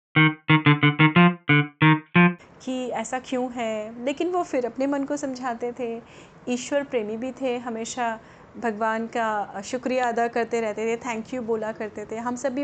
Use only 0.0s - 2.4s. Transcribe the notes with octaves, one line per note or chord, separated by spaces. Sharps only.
D#3
D#3
D3
D3
D#3
F3
D3
D#3
F3